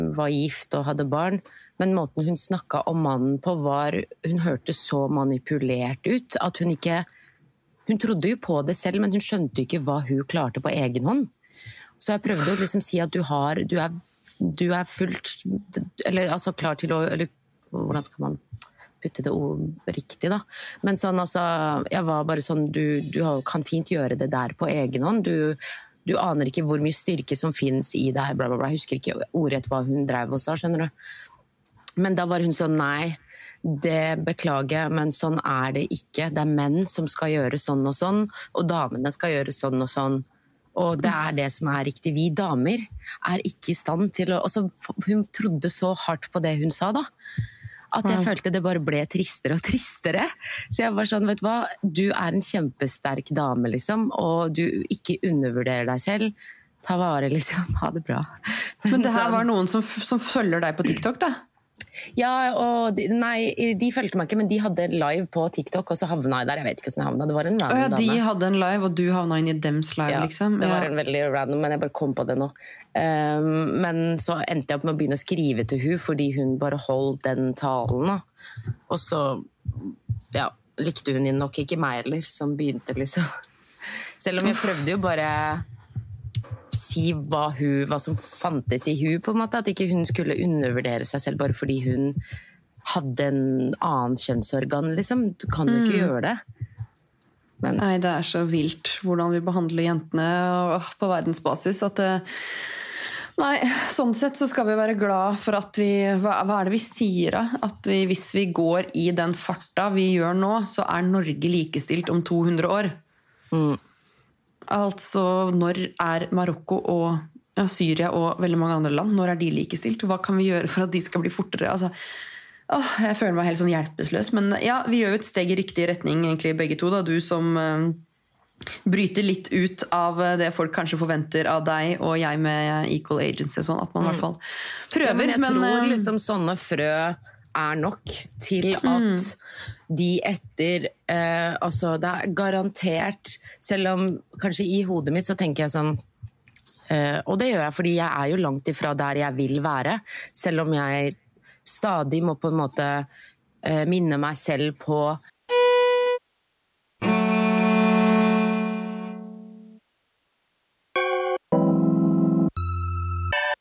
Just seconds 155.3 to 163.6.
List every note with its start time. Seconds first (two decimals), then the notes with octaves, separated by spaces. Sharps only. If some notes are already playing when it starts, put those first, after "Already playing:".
155.50 B4
157.01 F#3 A3
160.96 F#4 C5 F#5 G5 C#6
161.52 E3 F#3 G#3 C4 E4
162.57 F2 E6
163.32 D5 F#5 A5 B5 G6 A6